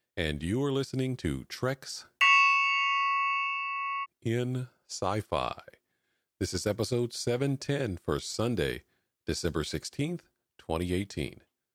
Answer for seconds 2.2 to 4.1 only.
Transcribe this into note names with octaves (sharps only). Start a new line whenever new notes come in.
C#6 B6 C#7 E7 F7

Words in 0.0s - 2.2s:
and you are listening to Treks